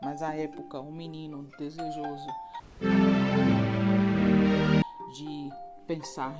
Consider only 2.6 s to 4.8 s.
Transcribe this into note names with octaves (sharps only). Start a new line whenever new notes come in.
F2 C3 G3 A4
A2 G3
D#2 D#3 G3
A#4